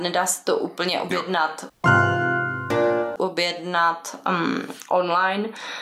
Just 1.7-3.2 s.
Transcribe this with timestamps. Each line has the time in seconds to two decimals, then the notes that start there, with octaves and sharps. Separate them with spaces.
1.84 G#2 C3 E3 F4 C6 F6 F#6
2.70 A#2 D4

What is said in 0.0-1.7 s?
Nedá se to úplně objednat, jo.